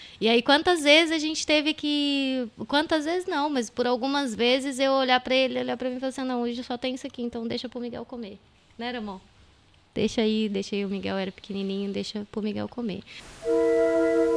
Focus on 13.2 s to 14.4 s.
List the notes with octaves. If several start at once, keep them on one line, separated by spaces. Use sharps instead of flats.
E4 A#4 E5